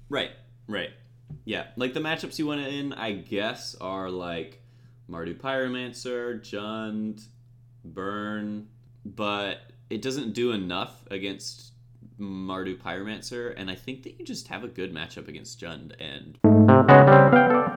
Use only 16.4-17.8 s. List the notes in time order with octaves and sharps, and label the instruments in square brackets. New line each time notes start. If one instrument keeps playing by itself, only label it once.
[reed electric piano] G#2 A3 D#4
[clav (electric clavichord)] C3
[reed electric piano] C#3 C#5 [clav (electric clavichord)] G#3 B3 F#4
[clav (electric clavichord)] G3 C4
[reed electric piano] B3 [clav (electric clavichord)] F5 G5
[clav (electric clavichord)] A4 D5